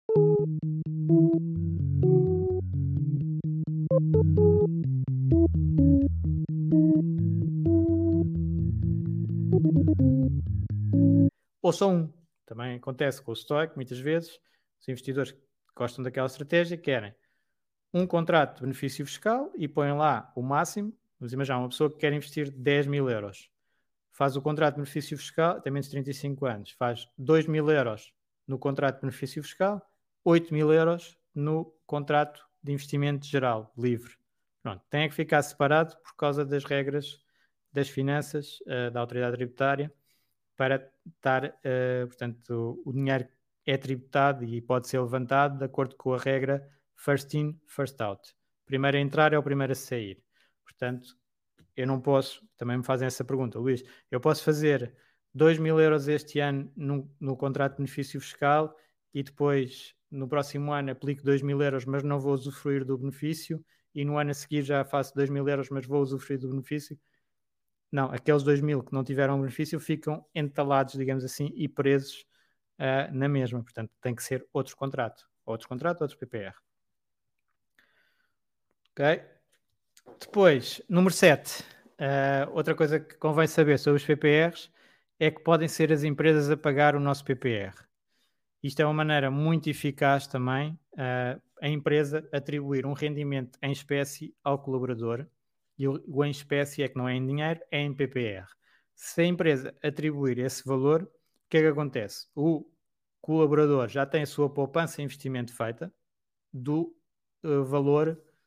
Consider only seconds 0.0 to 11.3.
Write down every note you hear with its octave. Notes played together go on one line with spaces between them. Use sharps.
A4
D#3 G#4
D#3
D#3
D#3
E3 E4
E3
F#2
C#3
E3 F#4
F#2
F#2
C#3
D#3
D#3
D#3
D#3
D#3 C5
F#2 A4
E3 G#4
E3
C3
C3
E2 E4
D#3
E2 C#4
E2
D#3
D#3
E3 D#4
E3
G#2
D#3
F#2 E4
F#2
E3
E2
A2
E3
A2
E3
D#3 F#4
D#4
F#2 C#4
D#4
C#3 C4
E2
G#2
G#2
E3 C#4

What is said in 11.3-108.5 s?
Ou só um. Também acontece com o stock, muitas vezes. Os investidores gostam daquela estratégia, querem um contrato de benefício fiscal e põem lá o máximo. Vamos imaginar uma pessoa que quer investir 10 mil euros. Faz o contrato de benefício fiscal, tem menos de 35 anos, faz 2 mil euros no contrato de benefício fiscal, 8 mil euros no contrato de investimento geral, livre. Pronto, tem que ficar separado por causa das regras das finanças uh, da autoridade tributária para estar, uh, portanto, o, o dinheiro é tributado e pode ser levantado de acordo com a regra first in, first out. Primeiro a entrar é o primeiro a sair. Portanto, eu não posso, também me fazem essa pergunta, Luís, eu posso fazer 2 mil euros este ano no, no contrato de benefício fiscal e depois no próximo ano aplico 2 mil euros, mas não vou usufruir do benefício, e no ano a seguir já faço 2 mil euros, mas vou usufruir do benefício. Não, aqueles 2 mil que não tiveram benefício ficam entalados, digamos assim, e presos uh, na mesma. Portanto, tem que ser outro contrato. Outro contrato, outro PPR. Ok? Depois, número 7. Uh, ah, outra coisa que convém saber sobre os PPRs é que podem ser as empresas a pagar o nosso PPR. Isto é uma maneira muito eficaz também uh, a empresa atribuir um rendimento em espécie ao colaborador e o, o em espécie é que não é em dinheiro, é em PPR. Se a empresa atribuir esse valor, o que é que acontece? O colaborador já tem a sua poupança e investimento feita do uh, valor